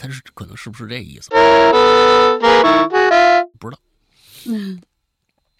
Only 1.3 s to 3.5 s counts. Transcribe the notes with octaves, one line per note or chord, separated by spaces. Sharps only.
E4 A#4 C#5
B3 A4
A#3 G#4 B4
D#3 E4 C#6
F#4 G#4
F4 E5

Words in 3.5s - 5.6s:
不知道。嗯，